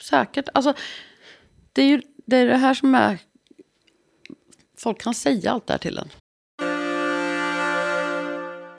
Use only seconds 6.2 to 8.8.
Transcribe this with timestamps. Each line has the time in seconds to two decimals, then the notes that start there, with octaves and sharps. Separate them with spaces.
6.60 F3 D4